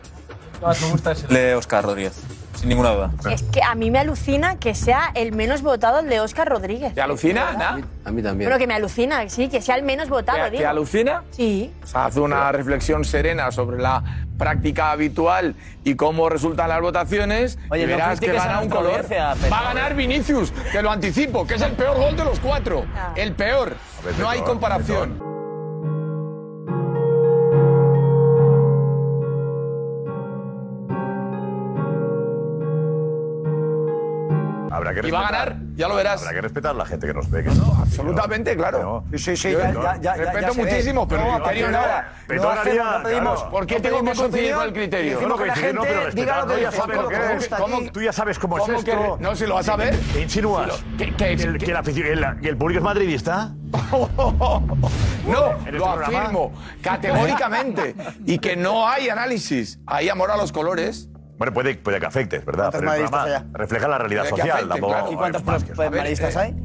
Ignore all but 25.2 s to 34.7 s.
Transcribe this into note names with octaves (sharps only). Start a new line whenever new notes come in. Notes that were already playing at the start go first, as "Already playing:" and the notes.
Already playing: D#3 G#3 C#4 G#4
D#3 G#3 C#4
C#3 F3 A#3 C#4 G#4
A#4
G#4
C#3 F3 A#3 C#4 G#4
A#4
C#3 G#3 C#4 G#4
C#3 G#3 C#4
C3 G3 C#4
C3 G3 C#4 G4
G#4
D#3 A#3 C#4
D#3 A#3 C#4
D#3 G#3 C#4 A#4
G#4
D#3 G#3 C#4 G4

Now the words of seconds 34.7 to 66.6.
Habrá que y va a respetar. ganar Ya lo verás. Habrá que respetar a la gente que nos ve. Que Absolutamente, claro. Sí, sí, sí, Yo- ya, ya, ya, respeto ya se ve. muchísimo, pero no, el pero no. pedimos. claro. ¿Por qué no tengo que coincidir con el criterio? decimos No, que la no, gente pero diga lo que es. ¿Cómo? Tú ya sabes cómo es ¿Cómo esto. que- no, si lo vas a ver. ¿Qué insinúas? Que- que- ¿Que el, que- el- que el público es madridista? No, ¿En lo este afirmo categóricamente. Y que no hay análisis. Hay amor a los colores. Bueno, puede, puede que afecte, es verdad. ¿Cuántos Pero el programa refleja la realidad Puede social. afecte, tampoco claro. ¿Y cuántos madridistas hay?